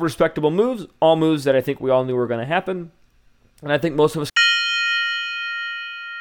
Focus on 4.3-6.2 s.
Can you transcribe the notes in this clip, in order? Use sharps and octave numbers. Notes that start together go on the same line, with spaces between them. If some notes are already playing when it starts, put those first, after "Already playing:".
F6 A#6 D#7 F#7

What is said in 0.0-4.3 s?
respectable moves, all moves that I think we all knew were going to happen. And I think most of us